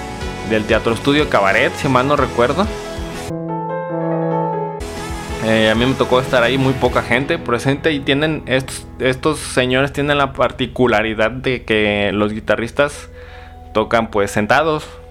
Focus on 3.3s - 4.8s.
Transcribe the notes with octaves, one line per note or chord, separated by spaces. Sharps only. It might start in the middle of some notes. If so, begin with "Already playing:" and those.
Already playing: E3 C5
A4
C5
E3 A4
C#5
D#5
C#5
A4
G#4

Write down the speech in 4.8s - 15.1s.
Eh, a mí me tocó estar ahí muy poca gente presente y tienen estos, estos señores tienen la particularidad de que los guitarristas tocan pues sentados